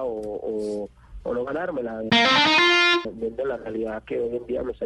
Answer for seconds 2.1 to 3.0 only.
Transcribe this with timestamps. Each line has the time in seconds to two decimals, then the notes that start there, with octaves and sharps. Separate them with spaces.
2.12 A#3
2.25 C4
2.35 D4
2.46 D#4
2.58 F4